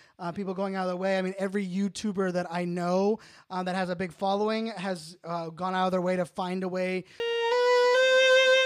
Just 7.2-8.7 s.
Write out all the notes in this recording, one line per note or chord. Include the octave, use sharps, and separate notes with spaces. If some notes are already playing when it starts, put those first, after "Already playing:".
Already playing: A#4
B4
C5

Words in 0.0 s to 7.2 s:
Uh, people going out of their way. I mean, every YouTuber that I know uh, that has a big following has uh, gone out of their way to find a way